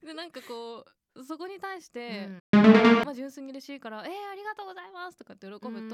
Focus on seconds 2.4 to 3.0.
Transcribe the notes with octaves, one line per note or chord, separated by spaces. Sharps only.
G#3
A3
A#3
A#3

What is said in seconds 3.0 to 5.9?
まあ純粋に嬉しいから「えー、ありがとうございます」とかって喜ぶと、う